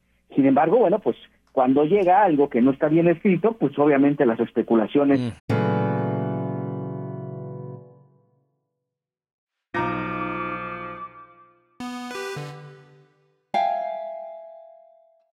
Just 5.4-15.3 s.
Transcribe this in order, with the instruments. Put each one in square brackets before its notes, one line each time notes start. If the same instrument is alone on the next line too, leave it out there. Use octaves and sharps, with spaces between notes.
[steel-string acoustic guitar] A#2 C#3 E3 F#3 A3 B3
[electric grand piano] B1 A#5 A#6 [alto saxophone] F3 [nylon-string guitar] D#4 F4 [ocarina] D6
[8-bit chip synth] B3
G4 B4
D3
[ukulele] E5 F5 G5 G#5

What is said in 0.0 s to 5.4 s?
Sin embargo, bueno, pues cuando llega algo que no está bien escrito, pues obviamente las especulaciones